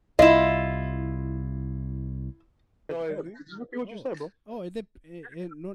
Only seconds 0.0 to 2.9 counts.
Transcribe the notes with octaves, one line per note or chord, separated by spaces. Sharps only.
C2 E4 F4 D#5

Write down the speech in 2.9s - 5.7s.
Oh, es de- eh, eh, no,